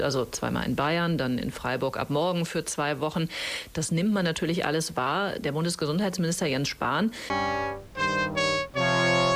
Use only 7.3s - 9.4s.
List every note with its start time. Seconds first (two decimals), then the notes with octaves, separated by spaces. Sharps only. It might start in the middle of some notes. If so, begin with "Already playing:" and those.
Already playing: G2 G3 C#4
7.97 G2 D#3 G3 C5
8.37 C#5
8.75 C3 F3 C#5